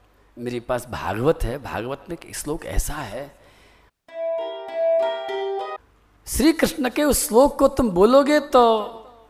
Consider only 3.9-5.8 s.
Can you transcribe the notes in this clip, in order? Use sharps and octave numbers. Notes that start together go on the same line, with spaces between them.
E4
G4 A#4
E4
G4 A#4
G4
B4 D#5